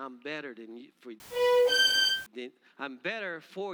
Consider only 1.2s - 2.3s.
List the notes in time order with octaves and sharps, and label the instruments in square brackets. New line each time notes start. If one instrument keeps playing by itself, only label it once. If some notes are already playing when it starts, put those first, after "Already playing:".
[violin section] B4
G6